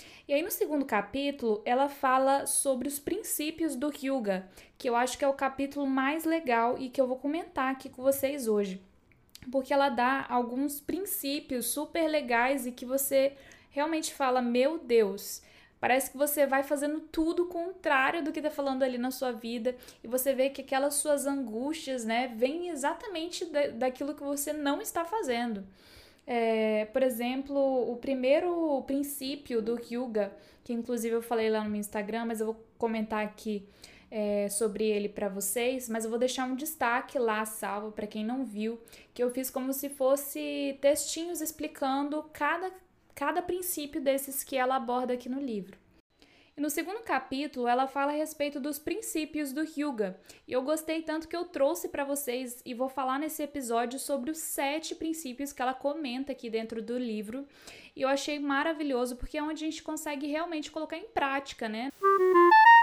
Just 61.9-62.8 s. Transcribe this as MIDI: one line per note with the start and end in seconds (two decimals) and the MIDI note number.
62.04 62.16 67
62.18 62.31 66
62.34 62.50 65
62.51 62.64 81
62.66 62.80 82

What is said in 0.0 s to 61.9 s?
E aí, no segundo capítulo, ela fala sobre os princípios do Hyuga, que eu acho que é o capítulo mais legal e que eu vou comentar aqui com vocês hoje. Porque ela dá alguns princípios super legais e que você realmente fala: Meu Deus, Parece que você vai fazendo tudo o contrário do que está falando ali na sua vida e você vê que aquelas suas angústias, né, vêm exatamente da, daquilo que você não está fazendo. É, por exemplo, o primeiro princípio do Hyuga, que inclusive eu falei lá no meu Instagram, mas eu vou comentar aqui é, sobre ele para vocês, mas eu vou deixar um destaque lá salvo para quem não viu, que eu fiz como se fosse textinhos explicando cada, cada princípio desses que ela aborda aqui no livro. E no segundo capítulo, ela fala a respeito dos princípios do Hyuga. E eu gostei tanto que eu trouxe para vocês e vou falar nesse episódio sobre os sete princípios que ela comenta aqui dentro do livro. E eu achei maravilhoso porque é onde a gente consegue realmente colocar em prática, né,